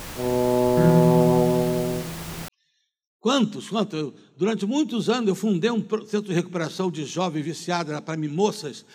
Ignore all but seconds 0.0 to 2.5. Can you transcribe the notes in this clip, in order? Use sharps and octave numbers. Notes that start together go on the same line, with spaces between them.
B2
E3 F3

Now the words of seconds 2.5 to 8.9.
Quantos, quantos? Durante muitos anos eu fundei um centro de recuperação de jovens viciados para mim, moças.